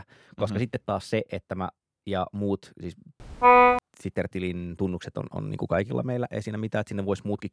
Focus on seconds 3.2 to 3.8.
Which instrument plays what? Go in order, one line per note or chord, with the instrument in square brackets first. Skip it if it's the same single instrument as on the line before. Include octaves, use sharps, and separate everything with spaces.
[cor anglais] B3